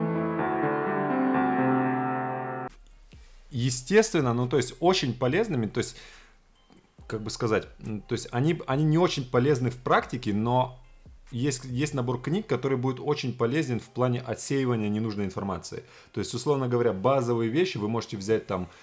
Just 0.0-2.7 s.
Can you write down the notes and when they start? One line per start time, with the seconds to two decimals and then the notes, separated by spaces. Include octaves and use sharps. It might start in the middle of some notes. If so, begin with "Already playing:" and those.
Already playing: F2 E3 A3
0.16 E4
0.39 D2
0.63 D3
0.86 G3
1.10 C4
1.34 D2
1.58 C3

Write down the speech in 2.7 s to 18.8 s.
Естественно, ну то есть очень полезными, то есть как бы сказать, то есть они, они не очень полезны в практике, но есть, есть набор книг, который будет очень полезен в плане отсеивания ненужной информации. То есть, условно говоря, базовые вещи вы можете взять там